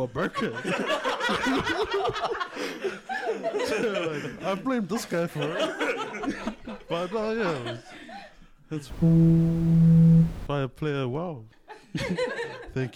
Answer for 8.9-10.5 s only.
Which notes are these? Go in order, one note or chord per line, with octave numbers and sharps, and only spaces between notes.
E3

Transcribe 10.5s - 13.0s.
why I play it well. Thank